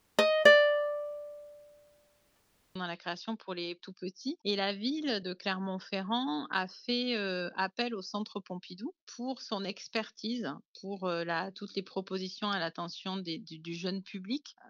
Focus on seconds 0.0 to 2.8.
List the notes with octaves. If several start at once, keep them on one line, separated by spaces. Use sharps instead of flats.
D#5
D5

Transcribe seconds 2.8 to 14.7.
dans la création pour les tout petits. Et la ville de Clermont-Ferrand a fait appel au centre Pompidou pour son expertise, pour la, toutes les propositions à l'attention du, jeune public.